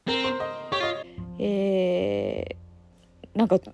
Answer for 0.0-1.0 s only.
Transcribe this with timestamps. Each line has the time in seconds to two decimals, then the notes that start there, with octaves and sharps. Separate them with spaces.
0.08 C4 A#4
0.24 C5
0.40 D#5
0.72 G4 C#5
0.80 F4 D#5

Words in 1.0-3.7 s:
えー、なんか